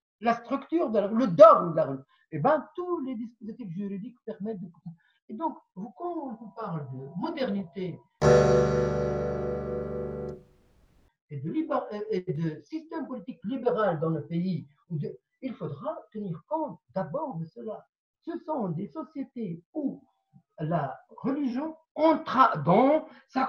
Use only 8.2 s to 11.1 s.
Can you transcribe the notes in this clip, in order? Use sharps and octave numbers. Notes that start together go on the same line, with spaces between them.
D2 G2 B2